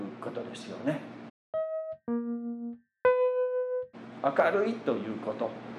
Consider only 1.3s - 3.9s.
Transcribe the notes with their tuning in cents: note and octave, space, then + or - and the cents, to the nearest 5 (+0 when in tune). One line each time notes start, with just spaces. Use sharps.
D#5 +40
A#3 +20
B4 +30